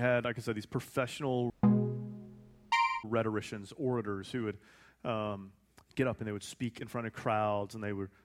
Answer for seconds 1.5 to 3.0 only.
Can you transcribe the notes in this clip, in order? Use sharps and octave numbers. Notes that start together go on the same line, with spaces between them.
B2 G#3
A#5 C6 D7